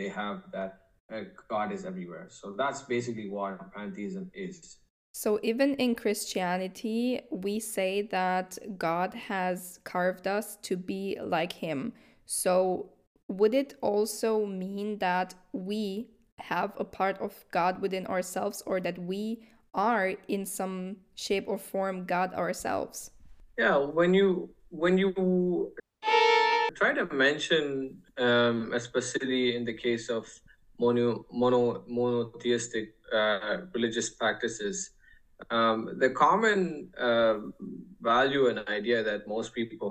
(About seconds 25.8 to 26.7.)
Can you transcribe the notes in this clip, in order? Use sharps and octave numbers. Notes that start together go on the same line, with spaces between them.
A4 A#4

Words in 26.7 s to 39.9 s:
try to mention, um, especially in the case of mono, mono monotheistic uh, religious practices, um, the common uh, value and idea that most people